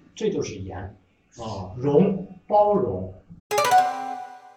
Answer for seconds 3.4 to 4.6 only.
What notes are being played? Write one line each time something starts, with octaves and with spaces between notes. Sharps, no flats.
G#4
D5
B4
F#5
C4